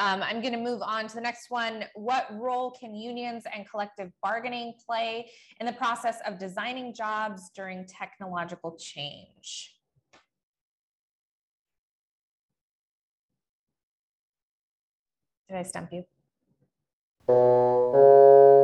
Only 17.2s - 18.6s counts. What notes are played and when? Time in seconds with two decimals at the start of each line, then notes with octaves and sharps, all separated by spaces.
17.28 B2
17.93 C#3